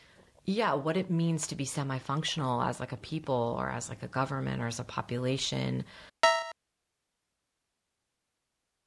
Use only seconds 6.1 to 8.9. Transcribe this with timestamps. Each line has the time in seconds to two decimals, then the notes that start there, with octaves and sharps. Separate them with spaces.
6.23 E5 A#5